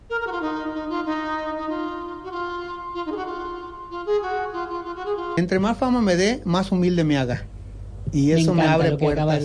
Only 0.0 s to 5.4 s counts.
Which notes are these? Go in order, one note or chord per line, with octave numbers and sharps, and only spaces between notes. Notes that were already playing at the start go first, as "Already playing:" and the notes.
A#4
A#4
F#4
F4
D#4
D#4
F4
D#4
D#4
F4
F#4
F4
F4
D#4
G#4
F#4
F4
F4
G#4
F#4
F4
F4
F4
F#4
G#4
F4